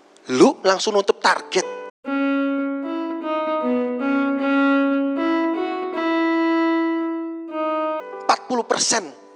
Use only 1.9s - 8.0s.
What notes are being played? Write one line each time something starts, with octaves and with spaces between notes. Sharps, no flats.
C#4
E4
D#4
B3
C#4
C#4
E4
F#4
E4
D#4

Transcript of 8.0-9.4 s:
40 persen.